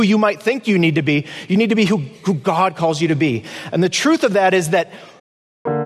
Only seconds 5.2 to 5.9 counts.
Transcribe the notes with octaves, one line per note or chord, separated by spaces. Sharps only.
D3 A#3